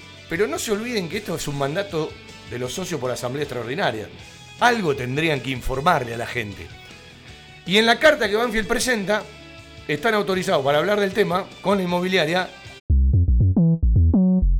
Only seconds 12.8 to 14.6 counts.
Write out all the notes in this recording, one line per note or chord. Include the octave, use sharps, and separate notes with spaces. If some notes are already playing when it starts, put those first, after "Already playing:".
C2
F2
A#1
F#2
E3
A1
E2
F#3
F1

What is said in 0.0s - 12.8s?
pero no se olviden que esto es un mandato de los socios por asamblea extraordinaria. Algo tendrían que informarle a la gente. Y en la carta que Banfield presenta, están autorizados para hablar del tema con la inmobiliaria